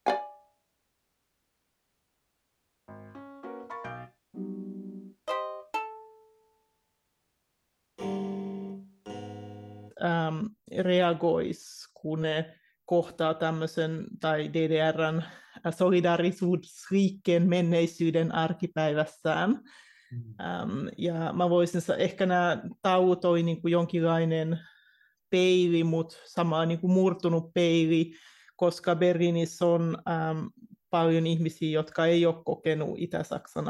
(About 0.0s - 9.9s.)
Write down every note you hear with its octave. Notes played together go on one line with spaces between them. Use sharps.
D5 F5 G#5
G#1
C#4
A#3 C#4 F#4 A#4 B4
A#4 F5 B5 C#6 A6
B1 F5 G6 D7
F#3 G3 B3 D#4 F#4 G4
G4 C5 D#5
A4
C#2 G2 A#2 D3 D#3
G#2 B2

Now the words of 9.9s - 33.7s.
äm, reagois, kun ne kohtaa tämmöisen tai DDRn solidaarisuusliikkeen menneisyyden arkipäivässään. Mm. Um, ja mä voisin, ehkä nämä tauot oli niin kuin jonkinlainen peili, mutta sama niin kuin murtunut peili, koska Berliinissä on um, paljon ihmisiä, jotka ei ole kokenut Itä-Saksan